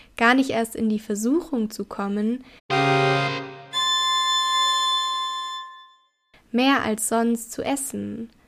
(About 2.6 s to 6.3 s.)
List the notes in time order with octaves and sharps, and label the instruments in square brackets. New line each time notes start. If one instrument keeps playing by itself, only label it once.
[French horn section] C#3 [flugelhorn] G4 [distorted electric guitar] A#4 C5 [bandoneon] F5 D#6
[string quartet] C6 A6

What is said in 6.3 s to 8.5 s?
mehr als sonst zu essen.